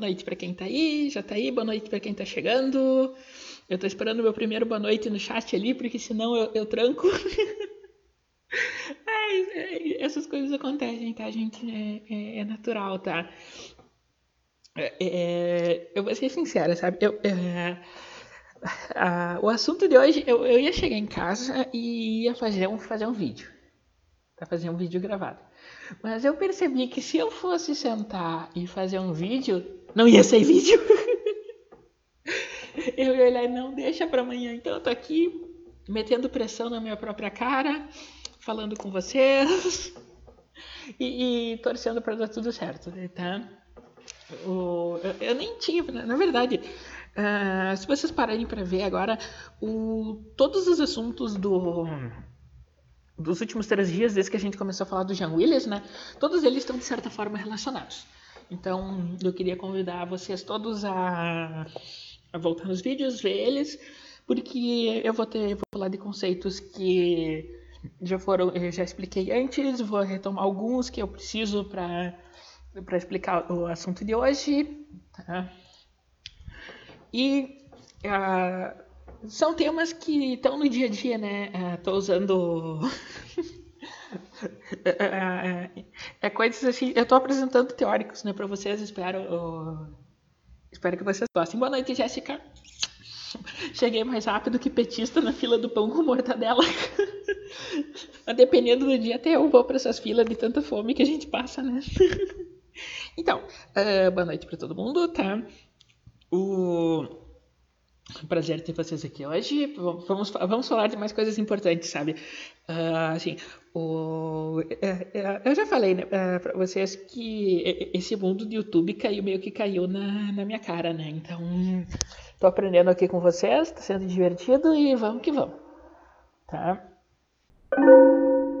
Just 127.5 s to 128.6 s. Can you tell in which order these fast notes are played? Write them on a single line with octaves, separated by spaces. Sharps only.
C#5 C#4 E4 C5 F4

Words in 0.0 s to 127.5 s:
noite para quem tá aí, já tá aí, boa noite para quem tá chegando. Eu tô esperando meu primeiro boa noite no chat ali, porque senão eu, eu tranco. é, essas coisas acontecem, tá, gente? É, é, é natural, tá? É, é, eu vou ser sincera, sabe? Eu, é, ah, o assunto de hoje, eu, eu ia chegar em casa e ia fazer um, fazer um vídeo. Pra fazer um vídeo gravado. Mas eu percebi que se eu fosse sentar e fazer um vídeo, não ia ser vídeo. eu ia olhar, não, deixa pra amanhã. Então eu tô aqui metendo pressão na minha própria cara, falando com vocês e, e torcendo para dar tudo certo, tá? O, eu, eu, nem tinha, na verdade, Uh, se vocês pararem para ver agora, o, todos os assuntos do, dos últimos três dias, desde que a gente começou a falar do Jean Willis, né? Todos eles estão de certa forma relacionados. Então, eu queria convidar vocês todos a, voltar nos vídeos, ver eles, porque eu vou ter, vou falar de conceitos que já foram, eu já expliquei antes, vou retomar alguns que eu preciso para para explicar o assunto de hoje, tá? E uh, são temas que estão no dia a dia, né? Estou uh, usando. é, é, coisas assim. Eu estou apresentando teóricos né, para vocês. Espero, espero que vocês gostem. Boa noite, Jéssica. Cheguei mais rápido que petista na fila do pão com mortadela. Dependendo do dia, até eu vou para essas filas de tanta fome que a gente passa, né? então, uh, boa noite para todo mundo, tá? O prazer ter vocês aqui hoje. Vamos, vamos falar de mais coisas importantes, sabe? Uh, assim, o, é, é, eu já falei né, pra vocês que esse mundo do YouTube caiu meio que caiu na, na minha cara, né? Então, tô aprendendo aqui com vocês, tá sendo divertido e vamos que vamos, tá?